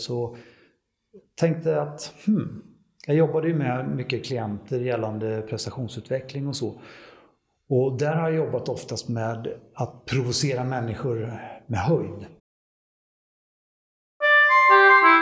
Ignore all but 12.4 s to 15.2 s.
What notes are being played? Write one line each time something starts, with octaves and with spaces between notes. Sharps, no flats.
D5
C6
G4
C6
E4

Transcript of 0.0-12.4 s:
Så tänkte att hmm, jag jobbade ju med mycket klienter gällande prestationsutveckling och så. Och där har jag jobbat oftast med att provocera människor med höjd.